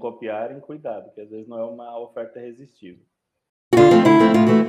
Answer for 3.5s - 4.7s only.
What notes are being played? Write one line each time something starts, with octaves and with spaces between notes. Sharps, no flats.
F#4
D3 F4
F3 A3 C4
D3 E4
F3 A3 C4
A2 F4
E3 A3 F#4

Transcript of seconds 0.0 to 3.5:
copiarem, cuidado, que às vezes não é uma oferta irresistível.